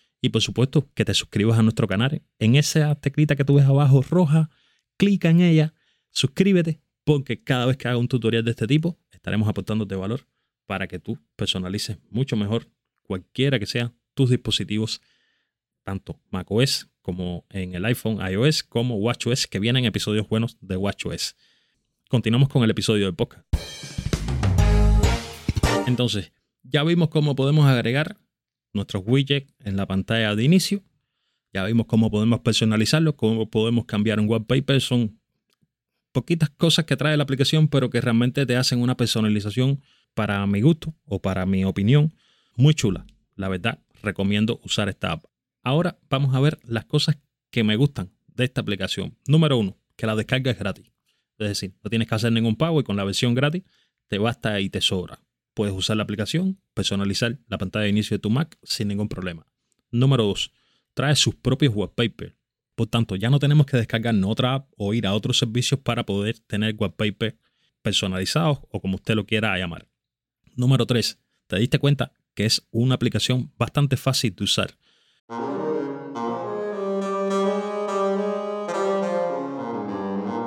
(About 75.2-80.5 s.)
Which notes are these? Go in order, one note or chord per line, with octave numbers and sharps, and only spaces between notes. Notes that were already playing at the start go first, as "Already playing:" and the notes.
A#2
C#3
G3
D#3
C#3
A#2
F3
G#3
G3
G3
G3
G#3
G3
G#3
F3
G3
F3
C#3
A#2
G#2
G2
G#2
A#2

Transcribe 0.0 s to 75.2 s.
y por supuesto que te suscribas a nuestro canal. En esa teclita que tú ves abajo roja, clica en ella, suscríbete porque cada vez que haga un tutorial de este tipo estaremos aportándote valor para que tú personalices mucho mejor cualquiera que sean tus dispositivos, tanto macOS como en el iPhone iOS como WatchOS, que vienen episodios buenos de WatchOS. Continuamos con el episodio de podcast. Entonces, ya vimos cómo podemos agregar nuestros widgets en la pantalla de inicio. Ya vimos cómo podemos personalizarlos, cómo podemos cambiar un wallpaper. Son poquitas cosas que trae la aplicación, pero que realmente te hacen una personalización para mi gusto o para mi opinión muy chula. La verdad, recomiendo usar esta app. Ahora vamos a ver las cosas que me gustan de esta aplicación. Número uno, que la descarga es gratis. Es decir, no tienes que hacer ningún pago y con la versión gratis te basta y te sobra. Puedes usar la aplicación, personalizar la pantalla de inicio de tu Mac sin ningún problema. Número dos, trae sus propios wallpapers. Por tanto, ya no tenemos que descargar otra app o ir a otros servicios para poder tener wallpapers personalizados o como usted lo quiera llamar. Número 3. Te diste cuenta que es una aplicación bastante fácil de usar.